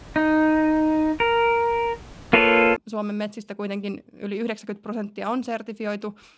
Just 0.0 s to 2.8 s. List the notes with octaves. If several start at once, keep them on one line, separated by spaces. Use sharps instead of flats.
D#4
A#4
A#3 F4 A4 B4 C#5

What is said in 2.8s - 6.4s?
Suomen metsistä kuitenkin yli 90 prosenttia on sertifioitu.